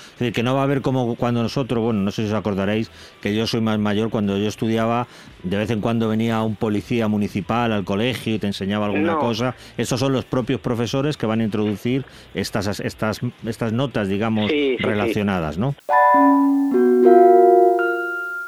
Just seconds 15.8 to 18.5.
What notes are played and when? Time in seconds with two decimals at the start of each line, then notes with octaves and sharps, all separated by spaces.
15.89 D5 F#5 A5 B5 A6
16.14 C#4
16.71 B3 F#4
17.03 F4 F#4 A#4 F5
17.79 F6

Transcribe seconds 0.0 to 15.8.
Es decir, que no va a haber como cuando nosotros, bueno, no sé si os acordaréis que yo soy más mayor, cuando yo estudiaba, de vez en cuando venía un policía municipal al colegio y te enseñaba alguna cosa. Estos son los propios profesores que van a introducir estas, estas, estas notas, digamos, relacionadas, ¿no?